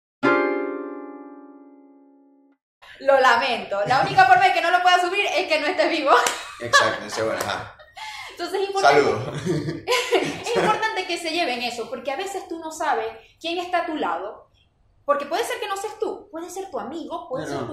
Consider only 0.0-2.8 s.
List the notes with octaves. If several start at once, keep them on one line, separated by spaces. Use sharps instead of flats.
C#4 D4 F4 G4 G#4 C5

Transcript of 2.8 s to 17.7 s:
Lo lamento. La única forma de que no lo pueda sufrir es que no esté vivo. Exacto. Bueno, ajá. Entonces es importante, Saludos. es importante que se lleven eso, porque a veces tú no sabes quién está a tu lado. Porque puede ser que no seas tú, puede ser tu amigo, puede No, ser no.